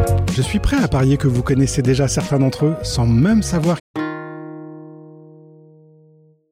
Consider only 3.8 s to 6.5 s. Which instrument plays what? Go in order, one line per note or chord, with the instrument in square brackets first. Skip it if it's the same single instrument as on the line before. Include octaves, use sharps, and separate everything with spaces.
[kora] D#3 F4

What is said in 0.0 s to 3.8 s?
Je suis prêt à parier que vous connaissez déjà certains d'entre eux sans même savoir